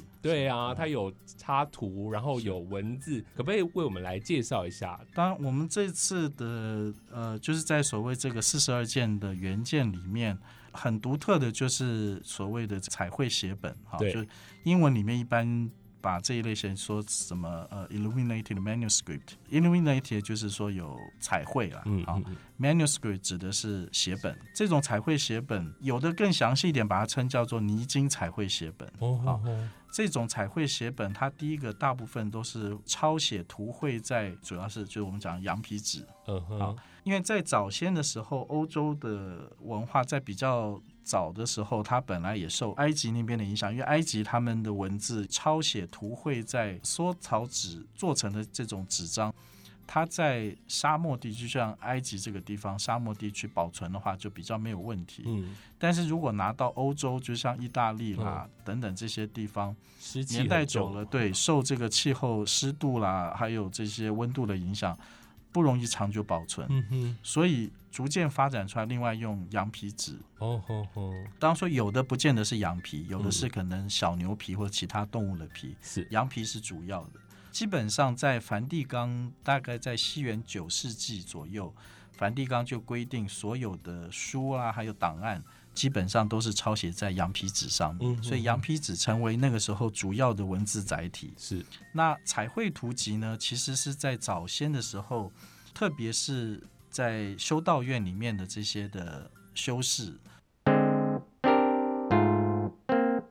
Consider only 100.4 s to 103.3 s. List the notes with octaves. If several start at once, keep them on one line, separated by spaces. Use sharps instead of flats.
D3 G#3 C4
C4 D4 G4 A#4
G#2 A3 F4
A#3 C4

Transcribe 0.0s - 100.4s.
对啊，它有插图，然后有文字，可不可以为我们来介绍一下？当然，我们这次的呃，就是在所谓这个四十二件的原件里面，很独特的就是所谓的彩绘写本哈，对。就英文里面一般 把这一类型说什么呃 illuminated manuscript，illuminated 就是说有彩绘啦，嗯啊、manuscript 指的是写本，这种彩绘写本有的更详细一点，把它称叫做泥金彩绘写本。哦好这种彩绘写本，它第一个大部分都是抄写图绘在，主要是就是我们讲羊皮纸，嗯哼。好，因为在早先的时候，欧洲的文化在比较早的时候，它本来也受埃及那边的影响，因为埃及他们的文字抄写图绘在缩草纸做成的这种纸张。它在沙漠地区，像埃及这个地方沙漠地区保存的话，就比较没有问题。嗯，但是如果拿到欧洲，就像意大利啦、等等这些地方，湿气年代久了，对，受这个气候、湿度啦，还有这些温度的影响，不容易长久保存。嗯哼，所以逐渐发展出来，另外用羊皮纸。哦吼吼，当然说有的不见得是羊皮，有的嗯是可能小牛皮或其他动物的皮，是羊皮是主要的。基本上在梵蒂冈，大概在西元九世纪左右，梵蒂冈就规定所有的书啊，还有档案，基本上都是抄写在羊皮纸上面，嗯所以羊皮纸成为那个时候主要的文字载体。是，那彩绘图集呢，其实是在早先的时候，特别是在修道院里面的这些的修士，